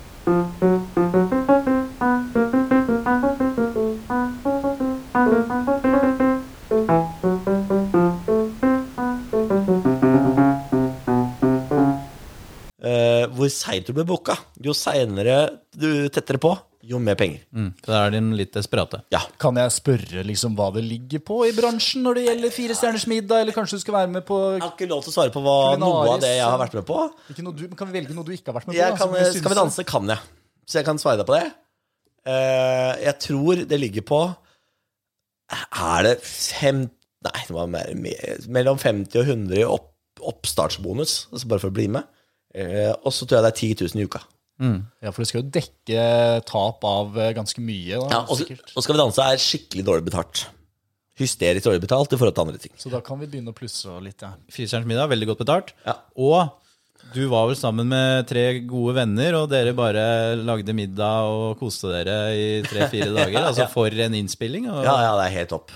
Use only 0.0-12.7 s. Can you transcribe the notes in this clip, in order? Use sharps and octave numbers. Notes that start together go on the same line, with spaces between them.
F3
F#3
F3
F#3
C4
C#4
C4
B3
A#3
C4
C4
A#3
B3
C#4
C4
A#3
A3
B3
C#4
C#4
C4
B3
A3
A#3
B3
C#4
C4
C#4
C4
C4
A3
E3
F#3
G3
G3
F3
A3
C4
B3
A3
G3
F#3
C3
C3
C#3
C3
C#3
C3
B2
C3
D3
C#3